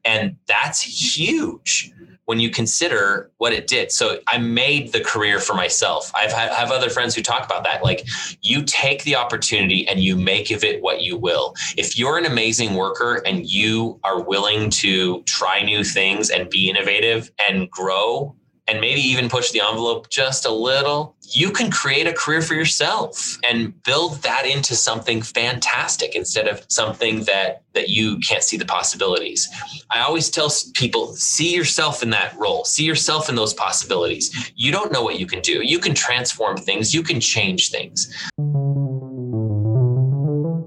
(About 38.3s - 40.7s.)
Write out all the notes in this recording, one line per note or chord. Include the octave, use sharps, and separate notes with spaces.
D3
C#3
C#3
C3
C3
B2
A2
G#2
A2
C3
B2
C3
C#3
D#3
D3
E3